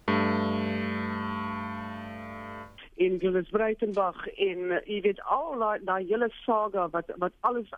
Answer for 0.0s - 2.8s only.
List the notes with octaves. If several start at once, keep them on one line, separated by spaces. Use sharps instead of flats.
G2 A3